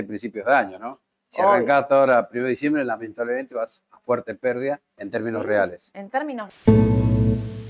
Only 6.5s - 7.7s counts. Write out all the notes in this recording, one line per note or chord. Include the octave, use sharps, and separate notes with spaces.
B1 A2 A3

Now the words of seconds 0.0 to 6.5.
principios de año, ¿no? Si Obvio. arrancaste ahora a 1 de diciembre, lamentablemente vas a fuerte pérdida en términos Sí, reales. En términos